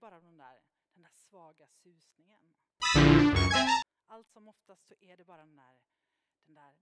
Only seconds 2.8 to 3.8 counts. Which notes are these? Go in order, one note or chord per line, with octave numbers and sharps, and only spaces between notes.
B5 D#6 E6 A6 B6
A#1 D3 E3 F3
D4
C#2 F#2 C#6
C4 E5 G#5 G#6
A5 A#5